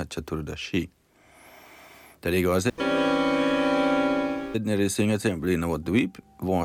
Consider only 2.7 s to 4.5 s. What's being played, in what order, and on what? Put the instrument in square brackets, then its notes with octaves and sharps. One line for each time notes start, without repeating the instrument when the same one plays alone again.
[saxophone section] E3 G3 C4 C#4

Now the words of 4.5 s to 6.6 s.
et Nrisinga-tempel i Nordvip, hvor